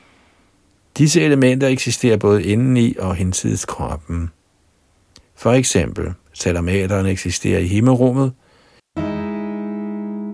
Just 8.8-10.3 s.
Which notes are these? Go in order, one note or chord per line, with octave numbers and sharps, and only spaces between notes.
G#3 D#4 E4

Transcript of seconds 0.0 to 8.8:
Disse elementer eksisterer både indeni og hinsides kroppen. For eksempel, selvom æderen eksisterer i himmelrummet,